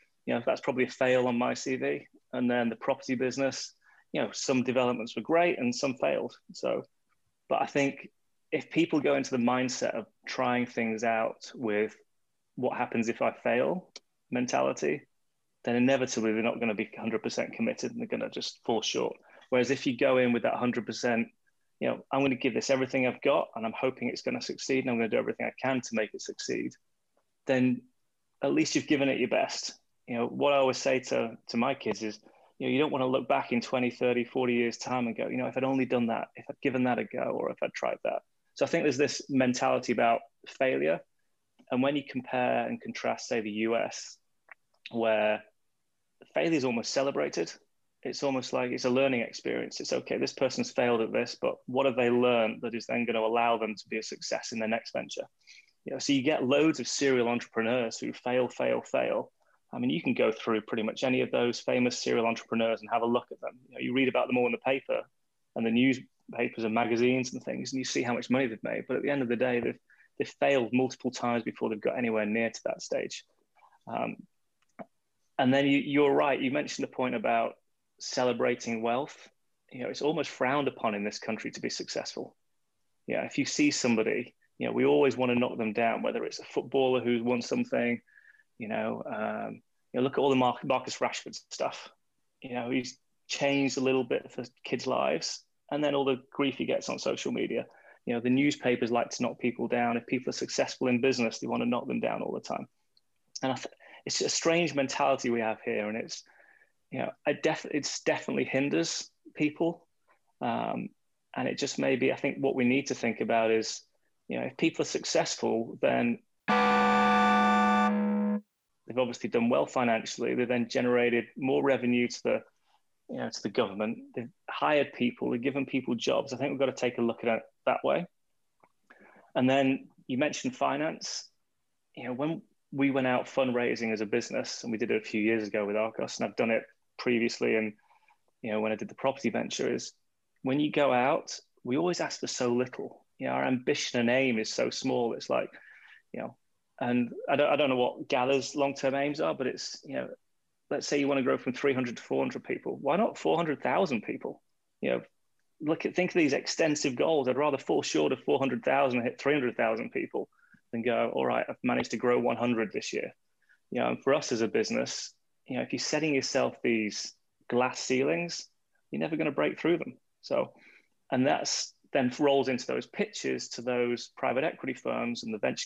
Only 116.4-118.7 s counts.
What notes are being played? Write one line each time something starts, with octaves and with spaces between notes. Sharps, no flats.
G#3 B4 F#5 A5 D6